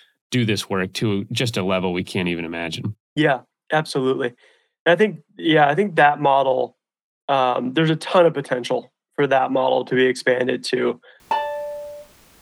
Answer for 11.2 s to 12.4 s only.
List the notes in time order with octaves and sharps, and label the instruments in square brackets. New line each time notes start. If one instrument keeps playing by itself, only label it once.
[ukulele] D5 A5